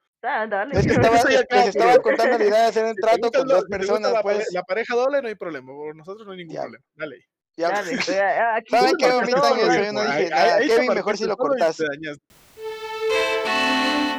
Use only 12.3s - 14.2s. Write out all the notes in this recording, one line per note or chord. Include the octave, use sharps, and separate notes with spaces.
A4
E4 C5
A3 C4 D4 F#4